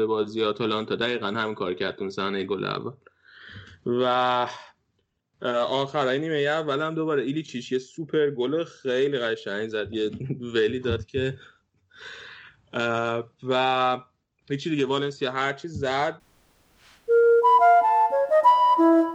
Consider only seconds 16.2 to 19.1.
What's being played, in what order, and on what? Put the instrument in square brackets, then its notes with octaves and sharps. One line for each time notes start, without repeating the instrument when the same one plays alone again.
[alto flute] A#4
B5
F5
A5
C#5
D#5
B5
E4